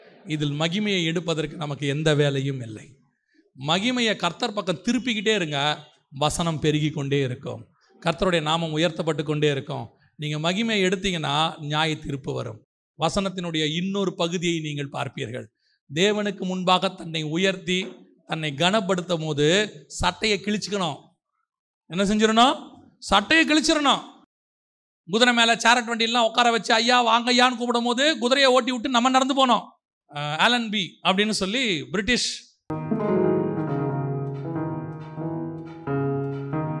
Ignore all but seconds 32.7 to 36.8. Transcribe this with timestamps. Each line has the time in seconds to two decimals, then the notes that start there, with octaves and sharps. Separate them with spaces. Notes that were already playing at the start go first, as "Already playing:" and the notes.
Already playing: D#3
32.91 A3
33.00 G#3
33.08 F#3
33.16 E3
33.24 D#3
33.57 D#3
33.67 C#3
33.79 D#3
33.90 C#3
34.45 E3
34.55 D#3
35.17 D#3
35.21 E3
35.87 C#3
36.53 D#3